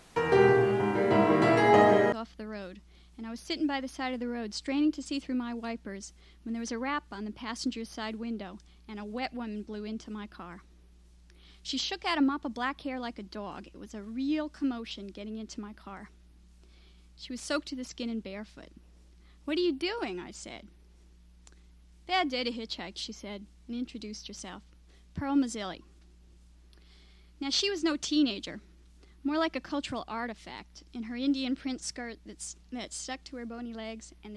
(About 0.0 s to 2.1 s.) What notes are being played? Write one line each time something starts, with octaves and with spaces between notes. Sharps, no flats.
E2 A#4
B2 G#3 G4
A#2
G#3
G#2
G3 A#3
G#2 E4
D#3 G3 A#3
A#2 E4
A#3 G#4
G#2 D#5
G3 A#3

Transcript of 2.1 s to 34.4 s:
off the road, and I was sitting by the side of the road, straining to see through my wipers, when there was a rap on the passenger's side window, and a wet woman blew into my car. She shook out a mop of black hair like a dog. It was a real commotion getting into my car. She was soaked to the skin and barefoot. What are you doing? I said. Bad day to hitchhike, she said, and introduced herself. Pearl Mazzilli. Now, she was no teenager, more like a cultural artifact, in her Indian print skirt that's, that stuck to her bony legs and